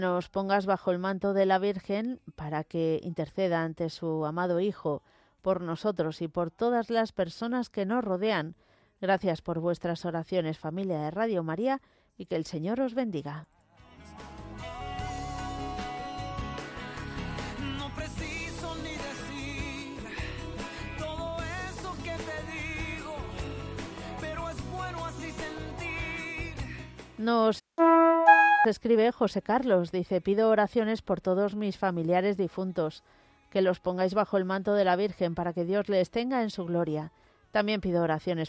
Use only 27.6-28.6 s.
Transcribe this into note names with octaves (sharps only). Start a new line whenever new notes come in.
E4
G#5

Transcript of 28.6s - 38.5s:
escribe José Carlos, dice, pido oraciones por todos mis familiares difuntos, que los pongáis bajo el manto de la Virgen para que Dios les tenga en su gloria. También pido oraciones